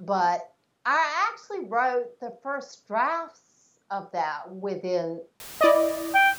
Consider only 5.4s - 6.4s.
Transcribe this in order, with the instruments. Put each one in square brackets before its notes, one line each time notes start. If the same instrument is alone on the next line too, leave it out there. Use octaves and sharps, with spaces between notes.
[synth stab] E4 D5 D#5
[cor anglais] G5